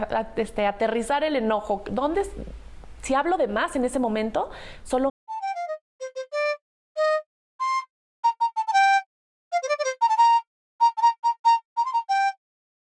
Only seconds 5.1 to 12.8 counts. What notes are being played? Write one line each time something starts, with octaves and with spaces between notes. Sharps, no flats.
A5
G5
F5
D#5
C5
C5
D5
D#5
C6
A#5
A#5
A5
A5
G5
F5
C5
D5
D5
C5
A#5
A5
A#5
A#5
A5
A#5
A#5
A#5
A#5
C6
A#5
G5